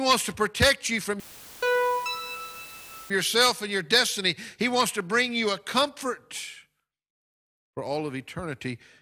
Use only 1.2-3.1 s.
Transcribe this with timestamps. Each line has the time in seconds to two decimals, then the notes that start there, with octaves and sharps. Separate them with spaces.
1.62 B4
2.06 E6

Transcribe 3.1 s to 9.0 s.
yourself and your destiny. He wants to bring you a comfort for all of eternity.